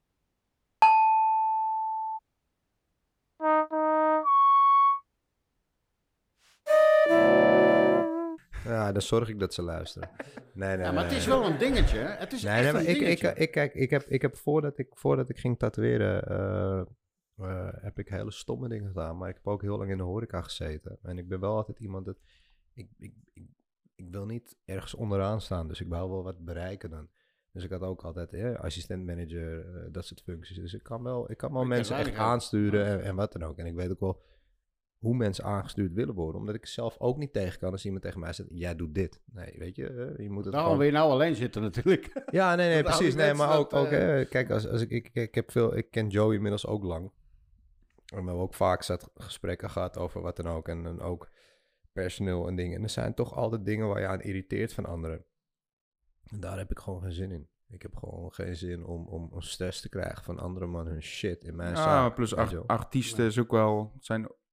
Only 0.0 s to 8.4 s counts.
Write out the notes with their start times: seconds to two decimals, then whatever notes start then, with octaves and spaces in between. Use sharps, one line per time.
0.82 A5
3.42 D#4
3.72 D#4
4.26 C#6
6.68 D5 D#5
7.08 D2 B2 F#3 E4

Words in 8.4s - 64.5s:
Ja, dan zorg ik dat ze luisteren. Nee, nee, Ja, maar het nee. is wel een dingetje. hè? Het is Nee, echt nee, maar een ik, ik, dingetje. ik, kijk, ik heb, ik heb voordat, ik voordat ik ging tatoeëren, eh, eh, heb ik hele stomme dingen gedaan. Maar ik heb ook heel lang in de horeca gezeten. En ik ben wel altijd iemand dat... Ik, ik, ik, ik wil niet ergens onderaan staan, dus ik wil wel wat bereiken dan. Dus ik had ook altijd eh, assistent-manager, eh, dat soort functies. Dus ik kan wel, ik kan wel Ik mensen echt aansturen en, en wat dan ook. En ik weet ook wel hoe mensen aangestuurd willen worden. Omdat ik zelf ook niet tegen kan als iemand tegen mij zegt, jij doet dit. Nee, weet je, eh, je moet het Daarom gewoon... wil je nou alleen zitten natuurlijk. Ja, nee, nee, precies. Nee, maar ook, dat, ook eh, kijk, als, als ik, ik, ik, heb veel, ik ken Joey inmiddels ook lang. En we hebben ook vaak zat gesprekken gehad over wat dan ook. En dan ook personeel en dingen. En er zijn toch altijd dingen waar je aan irriteert van anderen. En daar heb ik gewoon geen zin in. Ik heb gewoon geen zin om, om, om stress te krijgen van andere mannen hun shit in mijn Ja, zaak. plus artiesten is ook wel, zijn,